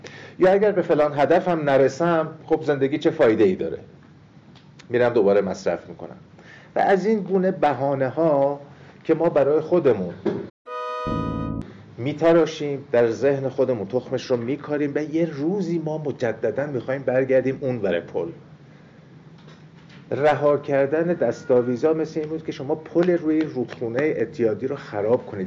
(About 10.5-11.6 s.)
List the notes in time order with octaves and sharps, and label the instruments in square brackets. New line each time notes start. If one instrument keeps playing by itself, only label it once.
[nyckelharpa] B4 D#5
[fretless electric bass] A1 D#2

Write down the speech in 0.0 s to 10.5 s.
یا اگر به فلان هدفم نرسم خب زندگی چه فایده ای داره؟ میرم دوباره مصرف می‌کنم. و از این گونه بهانه ها که ما برای خودمون